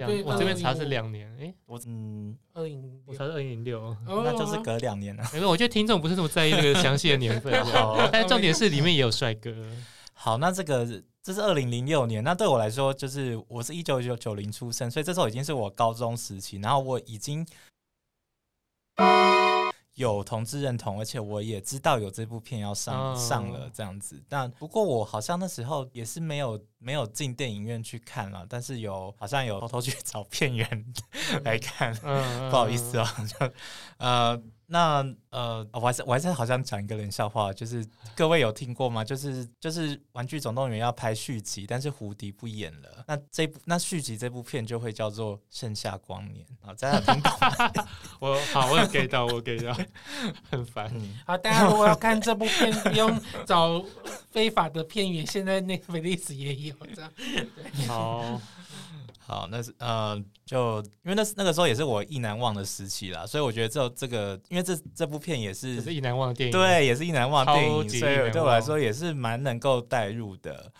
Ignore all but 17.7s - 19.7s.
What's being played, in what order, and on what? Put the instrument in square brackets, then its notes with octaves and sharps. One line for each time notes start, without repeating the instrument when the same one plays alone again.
[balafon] G3 [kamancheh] F#4 [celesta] A4 B5 D6 [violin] D#5 C6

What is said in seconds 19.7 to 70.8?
有同志认同，而且我也知道有这部片要上、oh. 上了这样子，但不过我好像那时候也是没有没有进电影院去看了，但是有好像有偷偷去 找片源 来看，oh. 不好意思哦，就呃。那呃，我还是我还是好像讲一个冷笑话，就是 各位有听过吗？就是就是《玩具总动员》要拍续集，但是胡迪不演了。那这部那续集这部片就会叫做《盛夏光年》啊，大家听懂吗？我好，我有给到，我给到，很烦。好，大家如果要看这部片，不用找 非法的片源，现在那个 Netflix 也有这样。好。好，那是呃，就因为那那个时候也是我意难忘的时期啦，所以我觉得这这个，因为这这部片也是是意难忘的电影，对，也是意难忘的电影，所以对我来说也是蛮能够代入的。